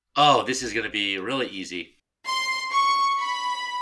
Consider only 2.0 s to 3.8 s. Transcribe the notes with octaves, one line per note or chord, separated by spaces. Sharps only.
C6
C#6
B5